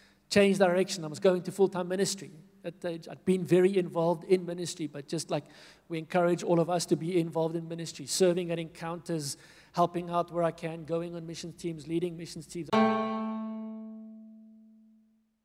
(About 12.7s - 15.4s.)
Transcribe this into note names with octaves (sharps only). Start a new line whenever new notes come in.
A3 G5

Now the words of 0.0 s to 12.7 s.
change direction. I must go into full time ministry. I'd been very involved in ministry, but just like we encourage all of us to be involved in ministry, serving at encounters, helping out where I can, going on missions teams, leading missions teams.